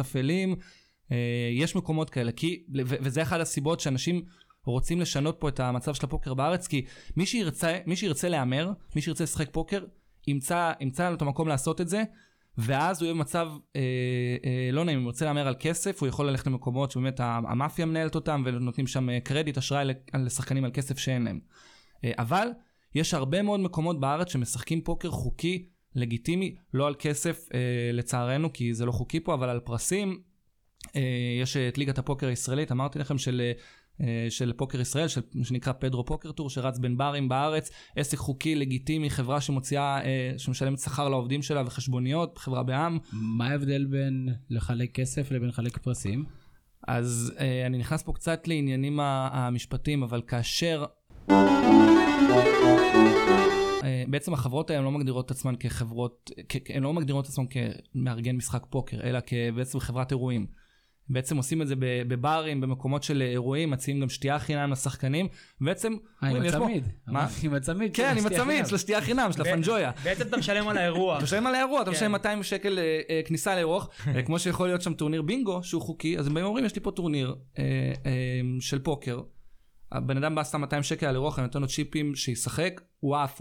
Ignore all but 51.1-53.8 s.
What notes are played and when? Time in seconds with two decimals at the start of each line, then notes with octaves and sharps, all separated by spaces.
51.30 G2 D4
51.47 C#4
51.63 A2 B3
51.71 C#4
51.79 D4
51.88 E4
51.96 F#4
52.07 D4
52.18 C#4
52.29 B2 G4
52.37 F#4
52.45 A4
52.53 G4
52.61 B2 E4
52.78 F#4
52.94 A2 F#4
53.06 G4
53.16 A4
53.27 G2 F#4
53.38 G4
53.49 G4